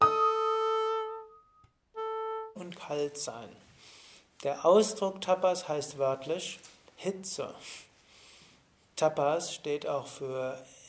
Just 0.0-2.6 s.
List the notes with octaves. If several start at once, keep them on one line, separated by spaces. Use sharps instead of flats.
A4 D#6
A4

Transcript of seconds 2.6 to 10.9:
und kalt sein. Der Ausdruck Tapas heißt wörtlich Hitze. Tapas steht auch für